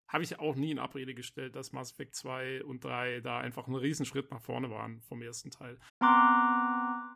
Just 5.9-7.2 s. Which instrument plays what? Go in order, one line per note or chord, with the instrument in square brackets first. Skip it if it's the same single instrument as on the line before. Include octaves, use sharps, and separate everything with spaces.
[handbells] B3 C4 A#5 C6 D6 F#6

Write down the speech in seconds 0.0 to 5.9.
habe ich auch nie in Abrede gestellt, dass Mass Effect 2 und 3 da einfach ein Riesenschritt nach vorne waren vom ersten Teil.